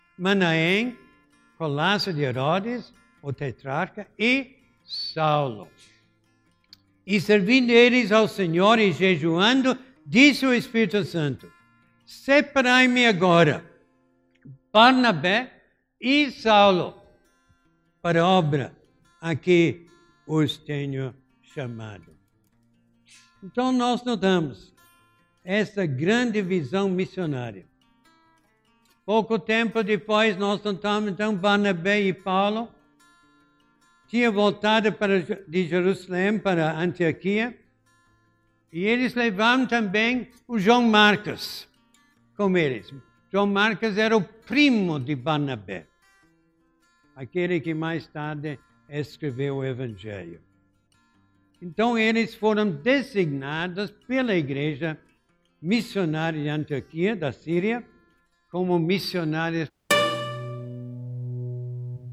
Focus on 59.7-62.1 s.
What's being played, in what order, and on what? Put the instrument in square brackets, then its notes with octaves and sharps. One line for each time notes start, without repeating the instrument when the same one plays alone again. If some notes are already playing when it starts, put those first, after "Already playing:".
[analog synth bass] B2 [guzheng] D5